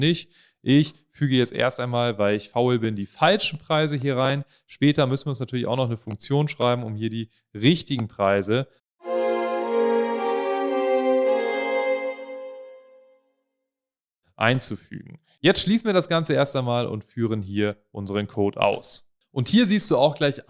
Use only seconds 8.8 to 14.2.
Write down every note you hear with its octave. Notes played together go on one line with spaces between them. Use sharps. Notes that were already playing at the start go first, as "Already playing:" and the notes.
A#3 F4 G#4 C5
A#3 C#4 G#4 A#4
C#4 G4
C4 G4 C5
A#3 C#4 G#4 C5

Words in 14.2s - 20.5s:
einzufügen. Jetzt schließen wir das Ganze erst einmal und führen hier unseren Code aus. Und hier siehst du auch gleich